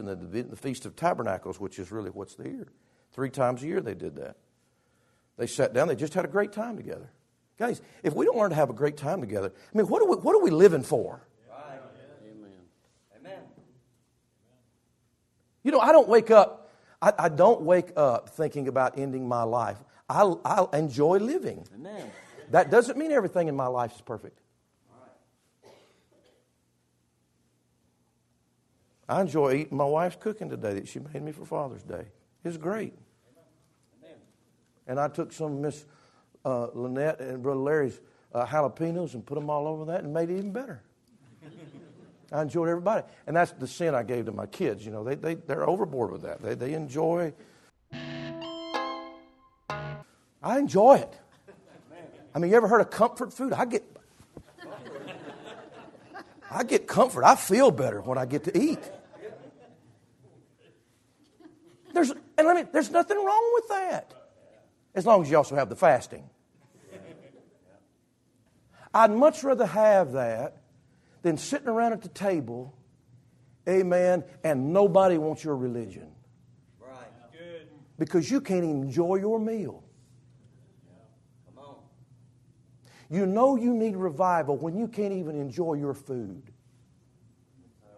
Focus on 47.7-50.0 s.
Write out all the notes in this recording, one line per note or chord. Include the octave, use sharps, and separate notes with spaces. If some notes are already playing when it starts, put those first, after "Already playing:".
D2 B3 E4
A#5 C6
C4 G#4
D2 A#2 G#3